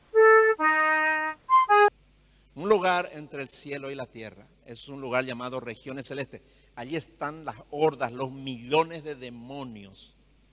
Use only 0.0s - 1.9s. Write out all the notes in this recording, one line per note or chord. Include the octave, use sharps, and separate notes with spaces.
A4
D#4
C6
G#4